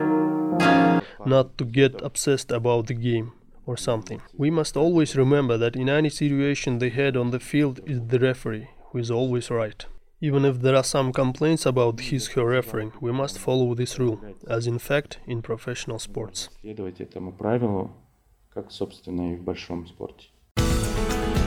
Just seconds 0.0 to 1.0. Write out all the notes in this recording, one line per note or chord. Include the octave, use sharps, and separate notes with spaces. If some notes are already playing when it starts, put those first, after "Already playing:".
Already playing: D#3 F#3 A#3 F4
F3
B2 D#3 A#3 C#4 G#4
F3